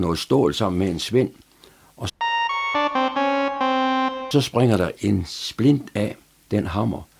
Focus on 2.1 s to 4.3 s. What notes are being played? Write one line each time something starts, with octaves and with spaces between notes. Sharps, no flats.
A#5
C#6
D4
C4
C#4
C4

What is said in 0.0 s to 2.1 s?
noget stål sammen med en svend, og